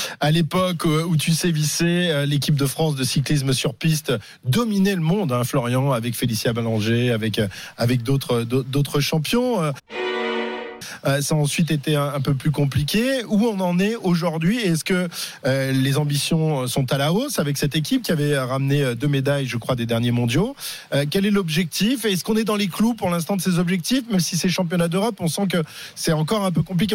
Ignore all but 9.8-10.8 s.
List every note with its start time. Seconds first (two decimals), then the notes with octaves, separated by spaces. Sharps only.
9.90 A#3 D4 D#4 F#4 A#4 B4